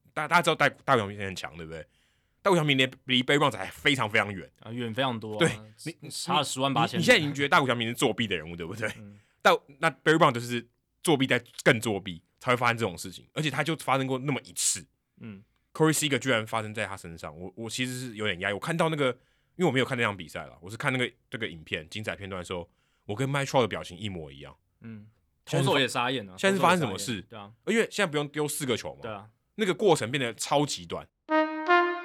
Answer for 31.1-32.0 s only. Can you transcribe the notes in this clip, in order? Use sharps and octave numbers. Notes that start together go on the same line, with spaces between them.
D#4
F4